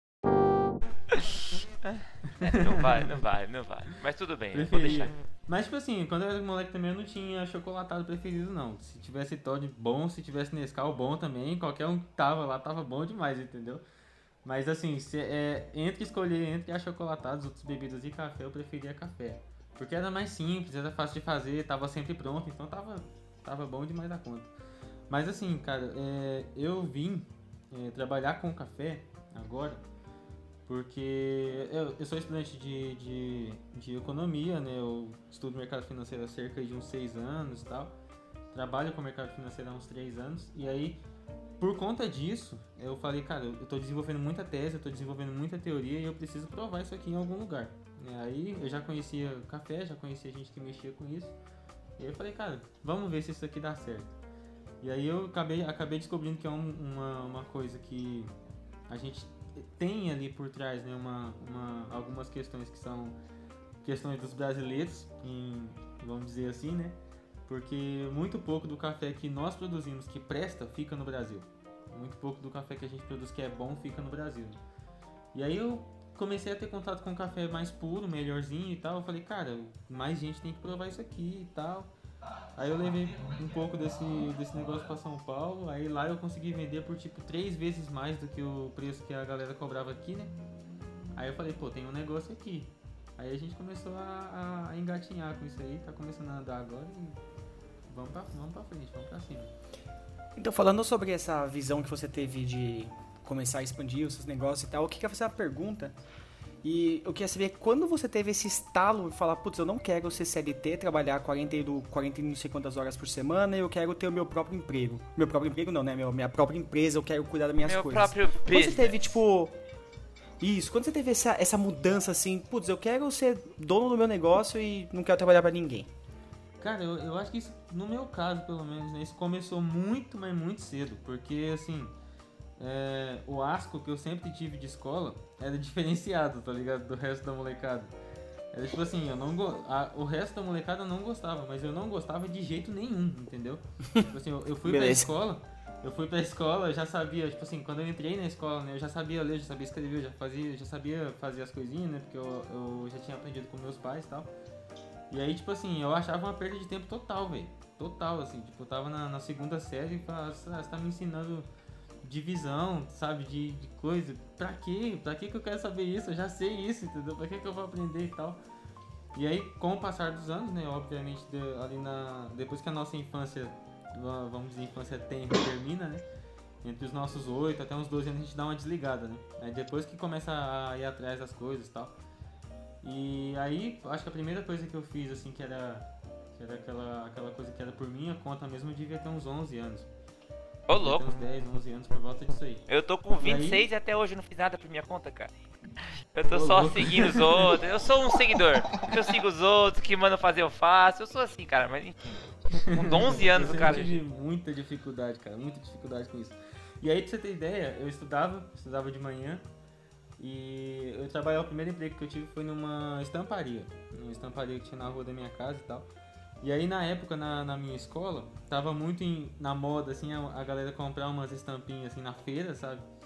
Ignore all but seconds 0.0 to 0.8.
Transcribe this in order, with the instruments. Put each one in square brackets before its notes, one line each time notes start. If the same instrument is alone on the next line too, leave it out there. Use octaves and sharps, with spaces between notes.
[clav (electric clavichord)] G1 B2 A#3 [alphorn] G4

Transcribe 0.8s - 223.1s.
É, não vai, não vai, não vai. Mas tudo bem, eu vou deixar. Mas, tipo assim, quando eu era moleque também eu não tinha chocolatado preferido, não. Se tivesse Todd bom, se tivesse Nescau bom também, qualquer um que tava lá tava bom demais, entendeu? Mas assim, se, é, entre escolher entre achocolatados, outras bebidas e café, eu preferia café. Porque era mais simples, era fácil de fazer, tava sempre pronto, então tava, tava bom demais da conta. Mas assim, cara, é, eu vim é, trabalhar com café agora porque eu, eu sou estudante de, de, de economia, né? Eu estudo mercado financeiro há cerca de uns seis anos e tal. Trabalho com mercado financeiro há uns três anos. E aí, por conta disso, eu falei, cara, eu tô desenvolvendo muita tese, eu tô desenvolvendo muita teoria e eu preciso provar isso aqui em algum lugar. E aí eu já conhecia café, já conhecia gente que mexia com isso. E aí eu falei, cara, vamos ver se isso aqui dá certo. E aí eu acabei, acabei descobrindo que é um- uma, uma coisa que a gente tem ali por trás, né, uma, uma, algumas questões que são questões dos brasileiros, em, vamos dizer assim, né? Porque muito pouco do café que nós produzimos que presta fica no Brasil. Muito pouco do café que a gente produz que é bom fica no Brasil. E aí eu comecei a ter contato com café mais puro, melhorzinho e tal. Eu falei, cara, mais gente tem que provar isso aqui e tal. Aí eu levei um pouco desse, desse negócio pra São Paulo. Aí lá eu consegui vender por tipo três vezes mais do que o preço que a galera cobrava aqui, né? Aí eu falei, pô, tem um negócio aqui. Aí a gente começou a, a engatinhar com isso aí, tá começando a andar agora e vamos pra, vamos pra frente, vamos pra cima. Então, falando sobre essa visão que você teve de começar a expandir os seus negócios e tal, eu queria fazer uma pergunta. E eu queria saber quando você teve esse estalo e falar, putz, eu não quero ser CLT, trabalhar 40 e do 40 e não sei quantas horas por semana, eu quero ter o meu próprio emprego. Meu próprio emprego não, né? Meu, minha própria empresa, eu quero cuidar das minhas Meu coisas. próprio Quando você business. teve, tipo. Isso, quando você teve essa, essa mudança assim, putz, eu quero ser dono do meu negócio e não quero trabalhar pra ninguém. Cara, eu, eu acho que isso, no meu caso, pelo menos, né, isso começou muito, mas muito cedo. Porque, assim, é, o asco que eu sempre tive de escola era diferenciado, tá ligado? Do resto da molecada. Era tipo assim, eu não go- a- o resto da molecada eu não gostava, mas eu não gostava de jeito nenhum, entendeu? Tipo assim, eu, eu fui pra Beleza. escola, eu fui pra escola, eu já sabia, tipo assim, quando eu entrei na escola, né, eu já sabia ler, já sabia escrever, eu já fazia, já sabia fazer as coisinhas, né, porque eu, eu já tinha aprendido com meus pais e tal. E aí, tipo assim, eu achava uma perda de tempo total, velho. Total, assim. Tipo, eu tava na, na segunda série e falava, "Ah, você tá me ensinando divisão, sabe, de, de coisa. Pra quê? Pra que que eu quero saber isso? Eu já sei isso, entendeu? Pra que que eu vou aprender e tal? E aí, com o passar dos anos, né, obviamente, de- ali na... Depois que a nossa infância, va- vamos dizer, infância tem termina, né? Entre os nossos 8 até uns 12 anos a gente dá uma desligada, né? Aí depois que começa a ir atrás das coisas e tal. E aí, acho que a primeira coisa que eu fiz, assim, que era, que era aquela, aquela coisa que era por minha conta mesmo, eu devia ter uns 11 anos. Ô, louco. uns 10, 11 anos por volta disso aí. Eu tô com E aí? 26 e até hoje eu não fiz nada por minha conta, cara. Eu tô Ô, só louco. seguindo os outros. Eu sou um seguidor. Eu sigo os outros, que mandam fazer eu faço. Eu sou assim, cara, mas enfim. Com 11 anos, eu cara. sempre tive muita dificuldade, cara, muita dificuldade com isso. E aí, pra você ter ideia, eu estudava, estudava de manhã, e eu trabalhava, o primeiro emprego que eu tive foi numa estamparia, numa estamparia que tinha na rua da minha casa e tal. E aí, na época, na, na minha escola, tava muito em- na moda, assim, a, a galera comprar umas estampinhas, assim, na feira, sabe?